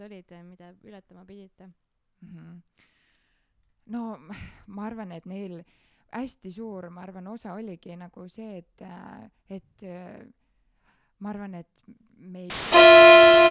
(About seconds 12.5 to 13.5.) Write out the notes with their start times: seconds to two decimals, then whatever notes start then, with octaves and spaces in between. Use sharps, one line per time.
12.72 F4 E5